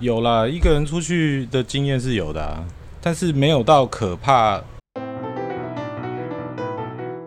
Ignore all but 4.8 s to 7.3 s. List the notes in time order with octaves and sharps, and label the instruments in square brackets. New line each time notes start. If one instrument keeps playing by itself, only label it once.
[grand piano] A2 C4
B1
A4
E3 G4
F#4
B1
E4
A2 D4
B1
F#4
E3
D4
B1
A2 B4
B1 A4
E3 F#4